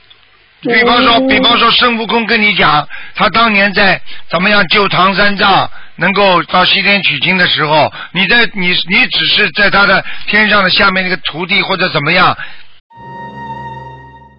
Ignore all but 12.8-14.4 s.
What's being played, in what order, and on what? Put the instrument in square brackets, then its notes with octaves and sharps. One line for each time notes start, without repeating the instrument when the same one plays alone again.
[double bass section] C#2 C3 F#3 [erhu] A#5